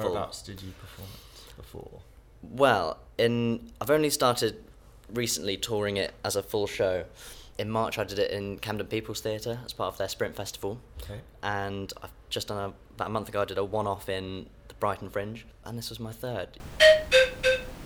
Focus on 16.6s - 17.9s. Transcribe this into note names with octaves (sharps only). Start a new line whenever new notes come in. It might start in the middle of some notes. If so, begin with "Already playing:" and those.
D#5
C5
C5